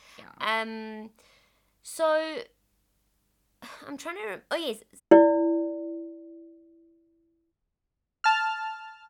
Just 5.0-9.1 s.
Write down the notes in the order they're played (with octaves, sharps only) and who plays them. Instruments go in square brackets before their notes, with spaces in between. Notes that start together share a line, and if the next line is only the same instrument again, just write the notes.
[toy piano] E4 D5
[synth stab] A5 F6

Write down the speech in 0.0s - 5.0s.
yeah. Um, so I'm trying to. Rem- oh yes,